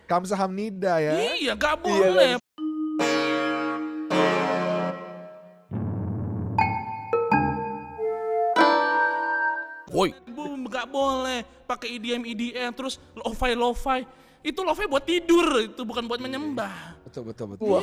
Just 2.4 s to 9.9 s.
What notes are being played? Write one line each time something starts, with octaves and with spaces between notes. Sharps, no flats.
D#4
C#3 A#3
F2 G#2 D3
F1 F#2 A2
G5 A5
A#4
D#2 C#3 G#3 D4 A5
A4 F5
D4 E4 B4 A#5 G6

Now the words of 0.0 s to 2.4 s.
Kamsahamnida ya. Iya gak boleh.